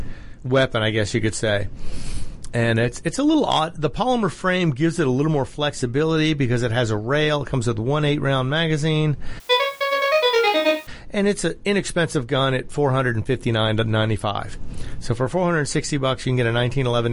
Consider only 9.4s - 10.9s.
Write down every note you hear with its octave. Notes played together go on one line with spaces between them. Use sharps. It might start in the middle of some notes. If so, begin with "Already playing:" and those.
B4
C#5
C#5
C#5
C#5
D#5
B4
A#4
G#4
D#4
D#4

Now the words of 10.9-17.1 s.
and it's an inexpensive gun at four hundred and fifty nine ninety five. So for four hundred and sixty bucks, you can get a nineteen eleven.